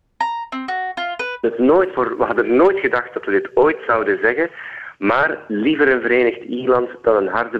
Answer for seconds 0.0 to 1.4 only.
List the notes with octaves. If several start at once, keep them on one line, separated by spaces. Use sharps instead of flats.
A#5
C4
F#4
F4
B4